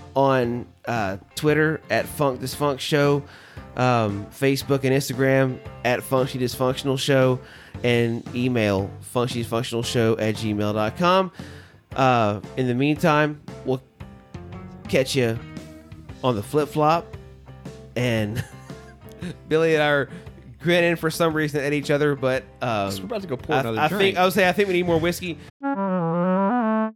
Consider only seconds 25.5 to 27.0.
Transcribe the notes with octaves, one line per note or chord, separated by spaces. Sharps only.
C#4
G3
F#3
E3
F3
F#3
G3
B3
A3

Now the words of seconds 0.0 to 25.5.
on uh, Twitter at Funk Dysfunct Show, um, Facebook and Instagram at Funky Dysfunctional Show, and email functionallydysfunctionalshow at gmail.com. Uh, in the meantime, we'll catch you on the flip flop, and Billy and I are grinning for some reason at each other, but um, We're about to go pour I, another I drink. think I would say I think we need more whiskey.